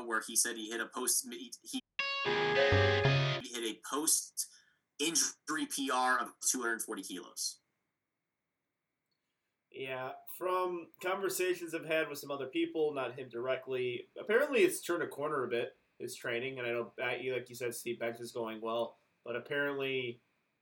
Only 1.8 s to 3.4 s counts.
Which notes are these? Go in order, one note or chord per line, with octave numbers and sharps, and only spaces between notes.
C#5
D#2 C3 F4 G#4 G#5
B3 C4 C5 C#5 F5
G2 G4 D6
C#3 F4 D#5 E5